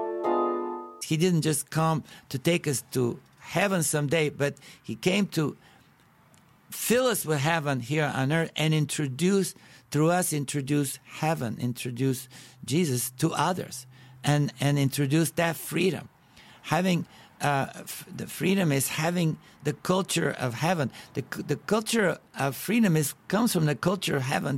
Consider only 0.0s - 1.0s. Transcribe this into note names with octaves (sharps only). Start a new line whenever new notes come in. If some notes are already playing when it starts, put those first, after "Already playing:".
Already playing: A3 F4 D5 E5
G#3 B3 D4 F4 D#5 F5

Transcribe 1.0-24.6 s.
He didn't just come to take us to heaven someday, but he came to fill us with heaven here on earth and introduce through us introduce heaven, introduce Jesus to others and and introduce that freedom. Having uh, f- the freedom is having the culture of heaven. The, the culture of freedom is comes from the culture of heaven.